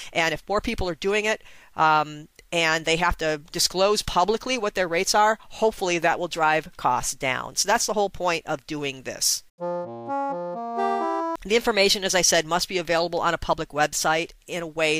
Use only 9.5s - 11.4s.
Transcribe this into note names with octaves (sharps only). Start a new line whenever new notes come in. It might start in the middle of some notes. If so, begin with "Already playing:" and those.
F3
A#2
C#4
F3
A#3
G4
E4